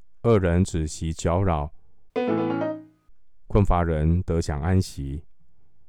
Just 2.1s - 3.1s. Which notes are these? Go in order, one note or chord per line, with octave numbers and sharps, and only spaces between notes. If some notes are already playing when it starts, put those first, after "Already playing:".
B3
A2 E3 A3
B3
C#4
D#4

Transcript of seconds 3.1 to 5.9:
困乏人得享安息，